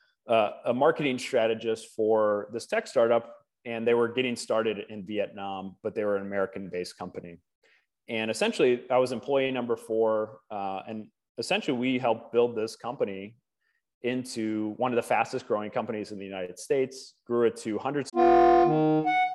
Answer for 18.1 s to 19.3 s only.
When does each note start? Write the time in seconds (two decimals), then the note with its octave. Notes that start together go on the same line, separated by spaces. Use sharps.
18.15 B3 F4
18.65 D#3
19.06 F#5